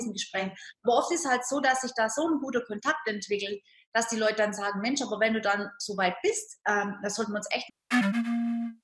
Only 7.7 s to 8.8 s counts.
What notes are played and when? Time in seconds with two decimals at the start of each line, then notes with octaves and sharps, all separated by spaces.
7.91 B3
8.02 G3
8.13 A#3
8.24 A#3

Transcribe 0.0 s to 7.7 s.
diesen Gesprächen. Aber oft ist halt so, dass sich da so ein guter Kontakt entwickelt, dass die Leute dann sagen, Mensch, aber wenn du dann so weit bist, ähm, da sollten wir uns echt